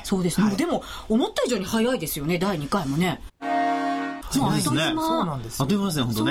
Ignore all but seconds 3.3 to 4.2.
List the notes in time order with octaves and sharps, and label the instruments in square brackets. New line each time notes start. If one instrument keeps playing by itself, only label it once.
[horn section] D#3 A#3 F#4 [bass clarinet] C#4 [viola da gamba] D#4 [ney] F5